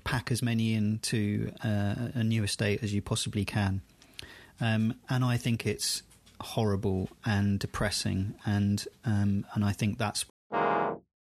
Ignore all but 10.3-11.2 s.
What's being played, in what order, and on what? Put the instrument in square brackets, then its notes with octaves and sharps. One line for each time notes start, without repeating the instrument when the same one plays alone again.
[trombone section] C2 F#2 D#3 E3 G#3 A#3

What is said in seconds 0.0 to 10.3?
pack as many into uh, a new estate as you possibly can. Um, and I think it's horrible and depressing, and um, and I think that's